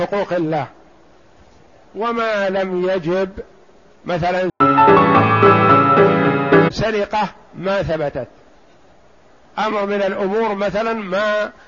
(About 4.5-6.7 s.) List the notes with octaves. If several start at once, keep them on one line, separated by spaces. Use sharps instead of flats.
C#3 E6
A5
E3 G3
C#6
A2 D6
E3 G3 E6
C#3 E6
E3 G3
C#3
E3 G3